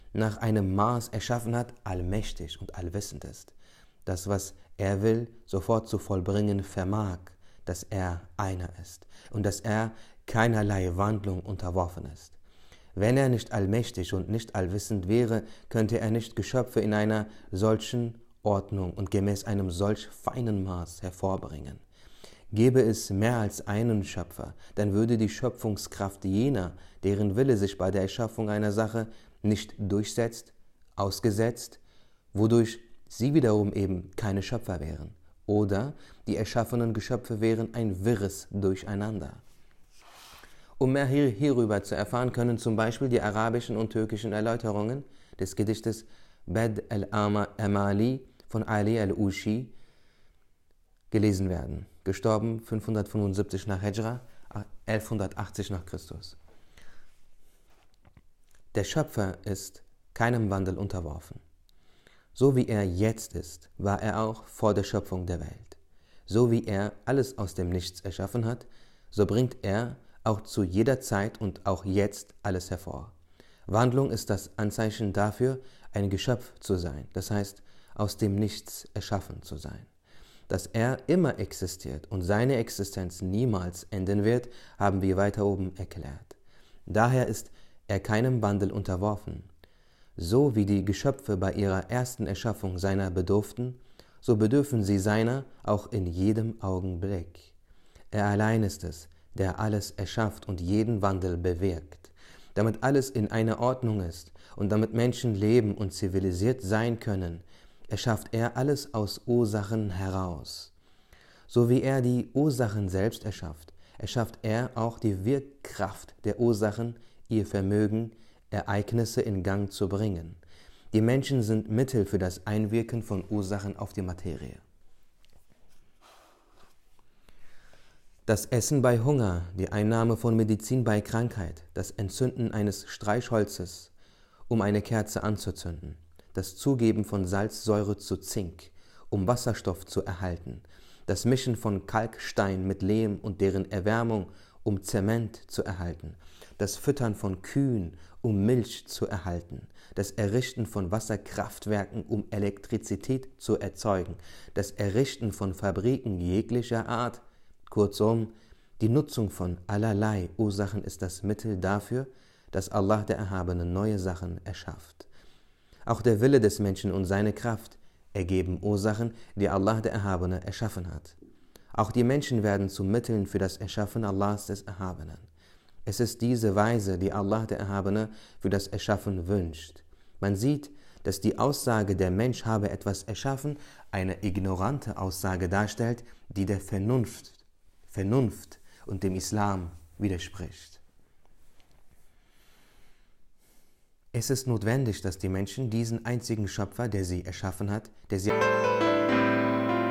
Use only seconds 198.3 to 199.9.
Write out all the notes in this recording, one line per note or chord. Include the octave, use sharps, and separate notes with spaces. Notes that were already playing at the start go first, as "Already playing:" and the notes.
Already playing: A2 G3 A4
C5
B4
E4
D4
A2 G3 C4
F4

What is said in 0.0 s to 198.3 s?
nach einem Maß erschaffen hat, allmächtig und allwissend ist. Das, was er will, sofort zu vollbringen vermag, dass er einer ist und dass er keinerlei Wandlung unterworfen ist. Wenn er nicht allmächtig und nicht allwissend wäre, könnte er nicht Geschöpfe in einer solchen Ordnung und gemäß einem solch feinen Maß hervorbringen. Gäbe es mehr als einen Schöpfer, dann würde die Schöpfungskraft jener, deren Wille sich bei der Erschaffung einer Sache nicht durchsetzt, ausgesetzt, wodurch sie wiederum eben keine Schöpfer wären. Oder die erschaffenen Geschöpfe wären ein wirres Durcheinander. Um mehr hierüber zu erfahren, können zum Beispiel die arabischen und türkischen Erläuterungen des Gedichtes Bad al-Amali von Ali al-Ushi gelesen werden gestorben 575 nach Hijra, 1180 nach Christus. Der Schöpfer ist keinem Wandel unterworfen. So wie er jetzt ist, war er auch vor der Schöpfung der Welt. So wie er alles aus dem Nichts erschaffen hat, so bringt er auch zu jeder Zeit und auch jetzt alles hervor. Wandlung ist das Anzeichen dafür, ein Geschöpf zu sein, das heißt, aus dem Nichts erschaffen zu sein. Dass er immer existiert und seine Existenz niemals enden wird, haben wir weiter oben erklärt. Daher ist er keinem Wandel unterworfen. So wie die Geschöpfe bei ihrer ersten Erschaffung seiner bedurften, so bedürfen sie seiner auch in jedem Augenblick. Er allein ist es, der alles erschafft und jeden Wandel bewirkt. Damit alles in einer Ordnung ist und damit Menschen leben und zivilisiert sein können, erschafft er alles aus Ursachen heraus. So wie er die Ursachen selbst erschafft, erschafft er auch die Wirkkraft der Ursachen, ihr Vermögen, Ereignisse in Gang zu bringen. Die Menschen sind Mittel für das Einwirken von Ursachen auf die Materie. Das Essen bei Hunger, die Einnahme von Medizin bei Krankheit, das Entzünden eines Streichholzes, um eine Kerze anzuzünden, das Zugeben von Salzsäure zu Zink, um Wasserstoff zu erhalten, das Mischen von Kalkstein mit Lehm und deren Erwärmung, um Zement zu erhalten, das Füttern von Kühen, um Milch zu erhalten, das Errichten von Wasserkraftwerken, um Elektrizität zu erzeugen, das Errichten von Fabriken jeglicher Art, kurzum, die Nutzung von allerlei Ursachen ist das Mittel dafür, dass Allah der Erhabene neue Sachen erschafft. Auch der Wille des Menschen und seine Kraft ergeben Ursachen, die Allah der Erhabene erschaffen hat. Auch die Menschen werden zu Mitteln für das Erschaffen Allahs des Erhabenen. Es ist diese Weise, die Allah der Erhabene für das Erschaffen wünscht. Man sieht, dass die Aussage, der Mensch habe etwas erschaffen, eine ignorante Aussage darstellt, die der Vernunft, Vernunft und dem Islam widerspricht. Es ist notwendig, dass die Menschen diesen einzigen Schöpfer, der sie erschaffen hat, der sie